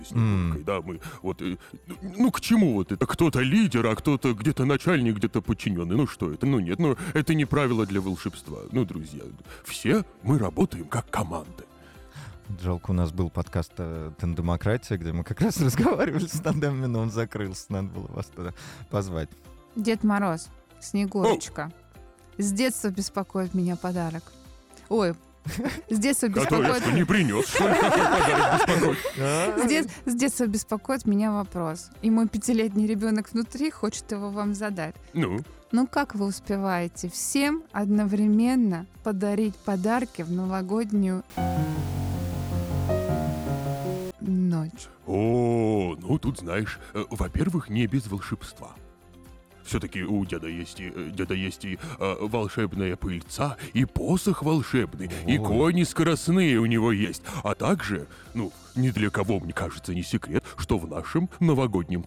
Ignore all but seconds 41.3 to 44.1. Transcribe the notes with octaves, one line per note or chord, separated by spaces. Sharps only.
F2 F#5
D#3
F#1
F#1
F2
F#1
F2
F#1
F#3 D#5
D#2
D#2
C#3
C#3
F#3